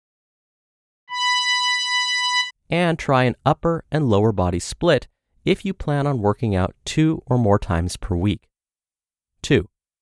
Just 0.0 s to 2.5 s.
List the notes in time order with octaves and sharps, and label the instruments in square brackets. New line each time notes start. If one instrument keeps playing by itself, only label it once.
[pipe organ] B5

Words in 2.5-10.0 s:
and try an upper and lower body split if you plan on working out two or more times per week. 2.